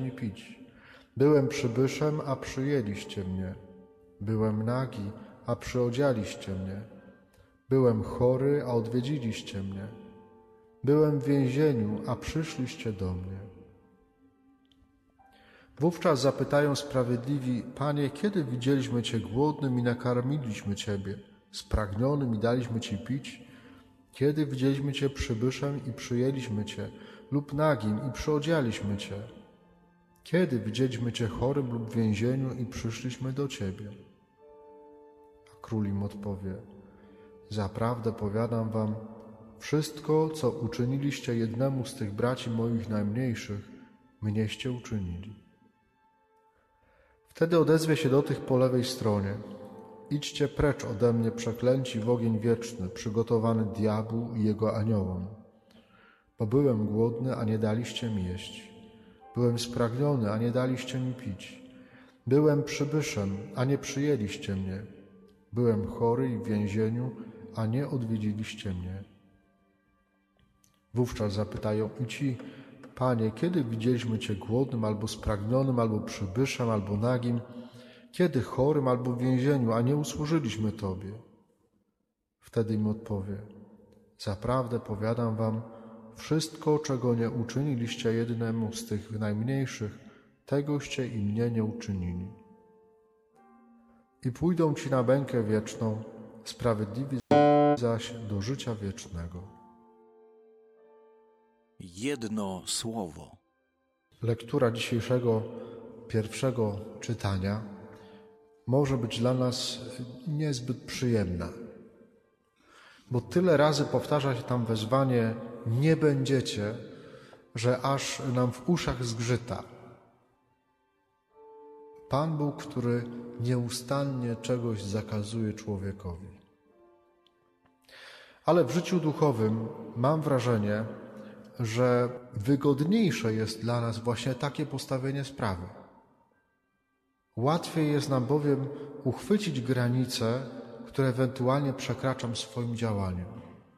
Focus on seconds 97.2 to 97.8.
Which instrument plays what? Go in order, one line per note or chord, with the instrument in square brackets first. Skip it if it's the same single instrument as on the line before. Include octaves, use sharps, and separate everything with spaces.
[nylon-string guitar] D3